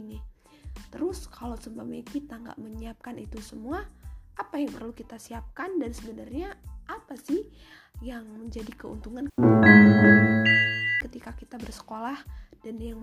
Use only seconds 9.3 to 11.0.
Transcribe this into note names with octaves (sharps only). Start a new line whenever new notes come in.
B2
A2
G#2 G#6 B6
A2
G#2
A2 G#6
B6 F7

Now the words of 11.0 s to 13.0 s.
ketika kita bersekolah dan yang